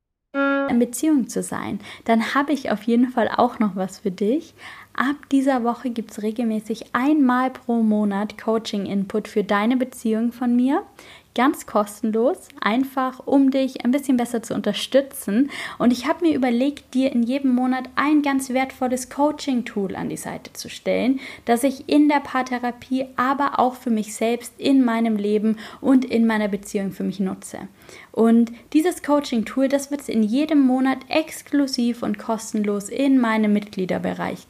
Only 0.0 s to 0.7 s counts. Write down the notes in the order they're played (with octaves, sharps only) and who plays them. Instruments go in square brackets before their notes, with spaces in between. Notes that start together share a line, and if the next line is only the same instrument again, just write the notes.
[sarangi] C#4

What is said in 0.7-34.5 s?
in Beziehung zu sein. Dann habe ich auf jeden Fall auch noch was für dich. Ab dieser Woche gibt es regelmäßig einmal pro Monat Coaching-Input für deine Beziehung von mir ganz kostenlos, einfach um dich ein bisschen besser zu unterstützen. Und ich habe mir überlegt, dir in jedem Monat ein ganz wertvolles Coaching-Tool an die Seite zu stellen, das ich in der Paartherapie, aber auch für mich selbst in meinem Leben und in meiner Beziehung für mich nutze. Und dieses Coaching-Tool, das wird es in jedem Monat exklusiv und kostenlos in meinem Mitgliederbereich